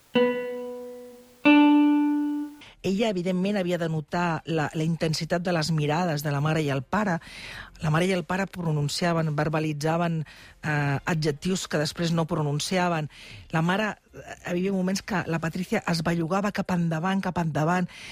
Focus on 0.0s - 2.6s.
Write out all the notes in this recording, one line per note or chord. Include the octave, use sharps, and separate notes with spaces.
B3
D4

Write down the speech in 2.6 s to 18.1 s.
Ella, evidentment, havia de notar la, la intensitat de les mirades de la mare i el pare. La mare i el pare pronunciaven, verbalitzaven eh, adjectius que després no pronunciaven. La mare, eh, havia moments que la Patricia es bellugava cap endavant, cap endavant,